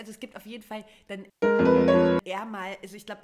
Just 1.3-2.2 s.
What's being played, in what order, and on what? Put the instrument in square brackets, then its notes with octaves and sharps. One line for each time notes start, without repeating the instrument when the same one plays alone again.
[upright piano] G#3 A#4
F2
B4
F2
C#5
F3